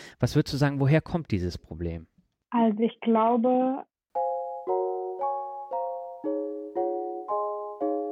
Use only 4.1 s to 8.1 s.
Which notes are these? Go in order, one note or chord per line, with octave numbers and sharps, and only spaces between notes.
C5 F5 G#5
F#4 A#4 C#5 F#5 A#5
C#5 G#5 C#6
C5 F5 A#5
D#4 G#4 C#5
F4 G#4 C#5 F#5
G#4 D#5 G#5 C6
D#4 G#4 C#5 F5